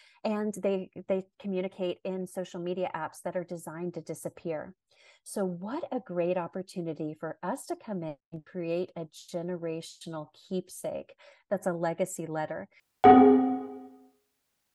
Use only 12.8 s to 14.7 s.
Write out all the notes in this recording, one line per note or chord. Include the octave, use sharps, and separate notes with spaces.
C4 G#4 F#5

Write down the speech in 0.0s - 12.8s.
And they they communicate in social media apps that are designed to disappear. So what a great opportunity for us to come in and create a generational keepsake that's a legacy letter.